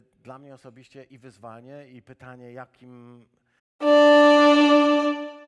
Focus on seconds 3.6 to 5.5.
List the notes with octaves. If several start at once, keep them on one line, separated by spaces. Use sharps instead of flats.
D4 D5